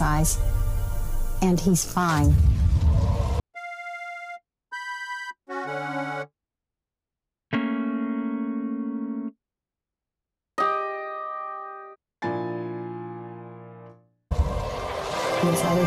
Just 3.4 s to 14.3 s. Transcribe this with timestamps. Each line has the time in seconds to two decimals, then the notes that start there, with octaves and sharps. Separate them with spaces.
3.55 F5
4.72 B5 G6
5.49 C#4 F#4
5.66 D3 C#4 F#5
7.53 A3 A#3 C#4
10.58 G4 D#5
12.22 A#2 F3 D4 E4 G#5 A6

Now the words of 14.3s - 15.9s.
This other